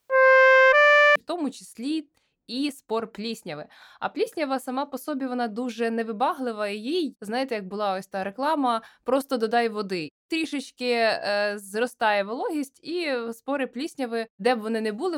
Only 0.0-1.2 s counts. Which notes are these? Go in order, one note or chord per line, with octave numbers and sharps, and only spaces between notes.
C5
D5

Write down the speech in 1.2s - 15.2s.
в тому числі. І спор плісняви. А пліснява сама по собі вона дуже невибаглива. І їй, знаєте, як була ось та реклама, просто додай води трішечки е, зростає вологість, і спори плісняви, де б вони не були,